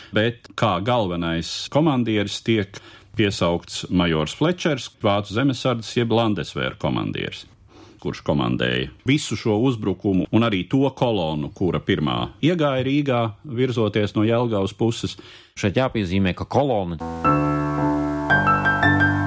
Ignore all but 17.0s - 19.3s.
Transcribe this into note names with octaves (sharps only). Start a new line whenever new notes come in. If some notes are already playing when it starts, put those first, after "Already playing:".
Already playing: E2
D2 D3 E6
D2 D3
G1 G2 D3 G6
E6
G6
G1 G2 D3 A6
G6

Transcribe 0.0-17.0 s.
bet kā galvenais komandieris tiek piesaukts majors Flečers, Vācu zemesardzes jeb Landesvēra komandieris kurš komandēja visu šo uzbrukumu, un arī to kolonu, kura pirmā iegāja Rīgā, virzoties no Jelgavas puses. Šeit jāpiezīmē, ka kolona